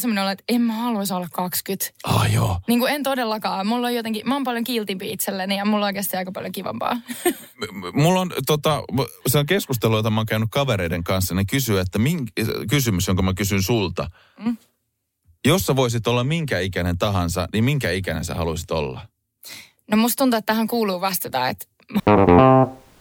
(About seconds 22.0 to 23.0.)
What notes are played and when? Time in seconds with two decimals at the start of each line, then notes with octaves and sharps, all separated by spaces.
22.07 G#2
22.17 G2
22.28 F2
22.38 C3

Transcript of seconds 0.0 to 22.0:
semmoinen olo, että en mä haluaisi olla 20. Ah joo. Niin kuin en todellakaan. Mulla on jotenkin, mä oon paljon kiltimpi itselleni ja mulla on oikeasti aika paljon kivampaa. M- mulla on tota, se on keskustelu, jota mä oon käynyt kavereiden kanssa. Ne kysyy, että mink, kysymys, jonka mä kysyn sulta. Mm. Jos sä voisit olla minkä ikäinen tahansa, niin minkä ikäinen sä haluaisit olla? No musta tuntuu, että tähän kuuluu vastata, että mä